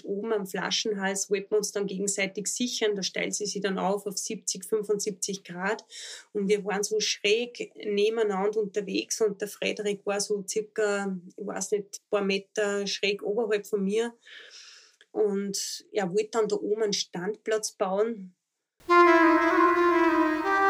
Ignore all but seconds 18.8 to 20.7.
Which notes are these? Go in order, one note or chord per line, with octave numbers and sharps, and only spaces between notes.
F4
E4
D#4
E4
F#4
F4
F4
E4
D#4
G4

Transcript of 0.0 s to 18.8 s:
oben am Flaschenhals wollten wir uns dann gegenseitig sichern. Da stellt sie sich dann auf auf 70, 75 Grad und wir waren so schräg nebeneinander unterwegs und der Frederik war so circa, ich weiß nicht, paar Meter schräg oberhalb von mir. Und er wollte dann da oben einen Standplatz bauen